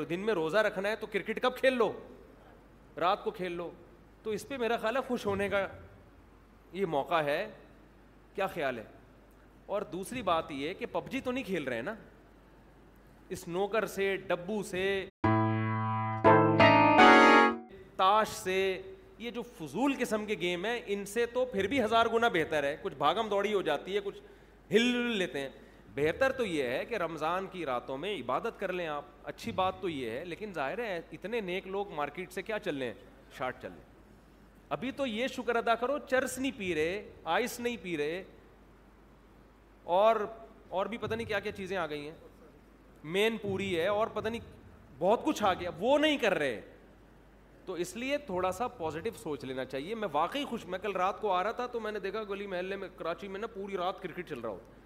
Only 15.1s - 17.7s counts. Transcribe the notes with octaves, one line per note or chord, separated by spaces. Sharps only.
A2 E4
A2 D#3 E4 A4 C5
A1 D4 D#4 D#5 E5 A#5 C7
A#3 C#4 E4 F#4 G#4 A#4 F#5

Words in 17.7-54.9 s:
تاش سے یہ جو فضول قسم کے گیم ہیں ان سے تو پھر بھی ہزار گنا بہتر ہے کچھ بھاگم دوڑی ہو جاتی ہے کچھ ہل لیتے ہیں بہتر تو یہ ہے کہ رمضان کی راتوں میں عبادت کر لیں آپ اچھی بات تو یہ ہے لیکن ظاہر ہے اتنے نیک لوگ مارکیٹ سے کیا چل رہے ہیں شارٹ ہیں ابھی تو یہ شکر ادا کرو چرس نہیں پی رہے آئس نہیں پی رہے اور اور بھی پتہ نہیں کیا کیا چیزیں آ گئی ہیں مین پوری ہے اور پتہ نہیں بہت کچھ آ گیا وہ نہیں کر رہے تو اس لیے تھوڑا سا پازیٹیو سوچ لینا چاہیے میں واقعی خوش میں کل رات کو آ رہا تھا تو میں نے دیکھا گلی محلے میں کراچی میں نا پوری رات کرکٹ چل رہا ہو